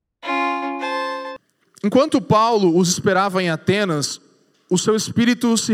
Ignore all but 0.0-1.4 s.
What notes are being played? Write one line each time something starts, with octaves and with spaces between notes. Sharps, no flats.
C#4 F4
C5 A5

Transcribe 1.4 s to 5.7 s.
Enquanto Paulo os esperava em Atenas, o seu espírito se